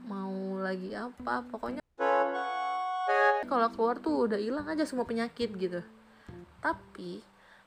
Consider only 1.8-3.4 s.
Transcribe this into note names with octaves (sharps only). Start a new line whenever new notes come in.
C#4 F4 A4 B4 C#5
F#5 C#6
G#4 C#5 D#5 F#5 G#5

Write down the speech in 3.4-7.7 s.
kalau keluar tuh udah hilang aja semua penyakit gitu. Tapi